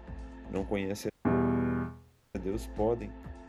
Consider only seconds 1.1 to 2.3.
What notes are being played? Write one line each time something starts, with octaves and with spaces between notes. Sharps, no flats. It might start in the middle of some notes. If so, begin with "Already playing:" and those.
E2 B2 G3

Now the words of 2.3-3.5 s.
a Deus podem